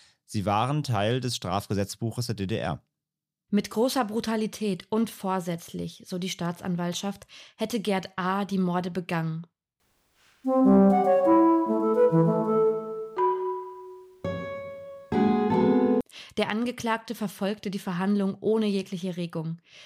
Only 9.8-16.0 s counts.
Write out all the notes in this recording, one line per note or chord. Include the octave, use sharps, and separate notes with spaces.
C4
G3
F#5
C#5
E4
A3
A4
B4
E3
A3
A4
F#4 B5
C#5
G#3 A#3 D4 F#4 G#4
G#3 B3 C4 F#4 A4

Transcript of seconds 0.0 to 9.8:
Sie waren Teil des Strafgesetzbuches der DDR. Mit großer Brutalität und vorsätzlich, so die Staatsanwaltschaft, hätte Gerd A. die Morde begangen.